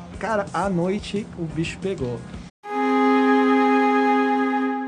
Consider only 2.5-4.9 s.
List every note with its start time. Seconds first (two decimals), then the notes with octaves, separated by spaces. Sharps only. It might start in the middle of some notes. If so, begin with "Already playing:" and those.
2.68 C4 G#4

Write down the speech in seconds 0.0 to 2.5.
cara, à noite o bicho pegou.